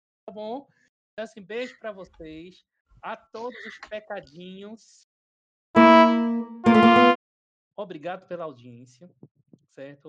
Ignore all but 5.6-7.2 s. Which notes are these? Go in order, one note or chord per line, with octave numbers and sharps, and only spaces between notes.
A#3 E4
A#3 F4
A3
A#3
B3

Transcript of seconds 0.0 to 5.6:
Tá bom? Então, assim, beijo pra vocês. A todos os pecadinhos.